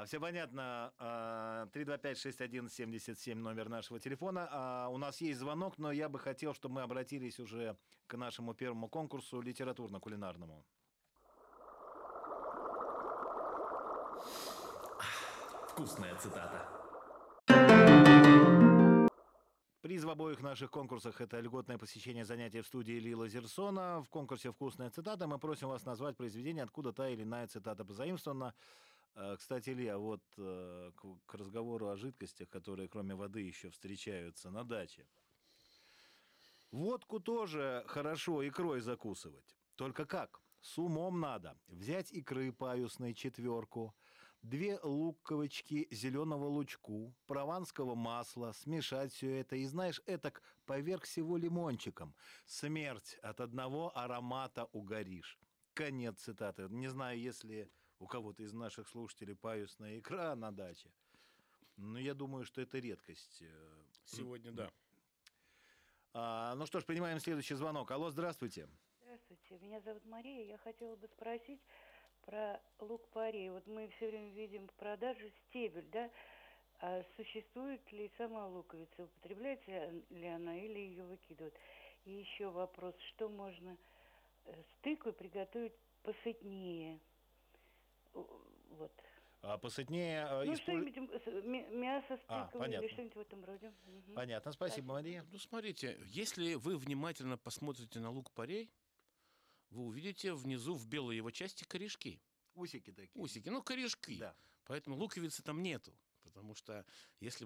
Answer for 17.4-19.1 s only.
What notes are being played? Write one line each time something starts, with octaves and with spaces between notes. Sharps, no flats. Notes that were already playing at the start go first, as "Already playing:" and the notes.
C3 C4
F3 A3
D3 D#4
D3 D#4
D3 D#4
F3
A#3
G4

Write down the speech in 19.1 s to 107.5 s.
Приз в обоих наших конкурсах– это льготное посещение занятий в студии Лила Зерсона. В конкурсе «Вкусная цитата» мы просим вас назвать произведение, откуда та или иная цитата позаимствована. Э, Кстати, Илья, вот э, к разговору о жидкостях, которые кроме воды еще встречаются на даче. Водку тоже хорошо икрой закусывать. Только как? С умом надо. Взять икры паюсной четверку, две луковочки зеленого лучку, прованского масла, смешать все это и, знаешь, этак поверх всего лимончиком. Смерть от одного аромата угоришь. Конец цитаты. Не знаю, если у кого-то из наших слушателей паюсная икра на даче. Но я думаю, что это редкость. Э, Сегодня, да. а, ну что ж, принимаем следующий звонок. Алло, здравствуйте. Здравствуйте, меня зовут Мария. Я хотела бы спросить про лук-порей. Вот мы все время видим в продаже стебель, да? А существует ли сама луковица? Употребляется ли она или ее выкидывают? И еще вопрос, что можно э, с тыквой приготовить посытнее? Вот. А посытнее... э, Ну, использ- что-нибудь мясо с А, понятно. или что-нибудь в этом роде. Мгм. Понятно, спасибо, Мария. Ну, смотрите, если вы внимательно посмотрите на лук-порей, вы увидите внизу в белой его части корешки. Усики такие. Усики, ну, корешки. Да. Поэтому луковицы там нету. Потому что если